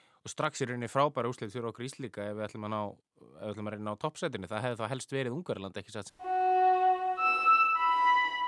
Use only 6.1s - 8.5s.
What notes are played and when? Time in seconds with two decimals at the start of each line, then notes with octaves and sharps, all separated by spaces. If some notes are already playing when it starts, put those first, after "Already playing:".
6.23 F#4
7.19 E6
7.78 B5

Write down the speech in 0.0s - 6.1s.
og strax í rauninni frábæra úslið fyrir okkur Íslíka ef við ætlum að, ná, ef við ætlum að reyna á toppsætinu það hefði þá helst verið Ungarland ekki satt